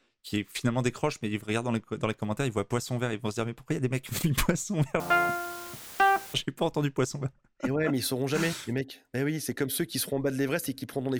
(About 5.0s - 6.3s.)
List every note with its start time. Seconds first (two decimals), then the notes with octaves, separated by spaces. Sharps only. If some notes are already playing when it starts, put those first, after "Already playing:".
Already playing: F2 D3 F3
5.10 F4 F5
6.00 G4 G5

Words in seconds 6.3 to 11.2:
J'ai pas entendu poisson vert. Et ouais, mais ils sauront jamais, les mecs. Mais oui, c'est comme ceux qui seront en bas de l'Everest et qui prendront des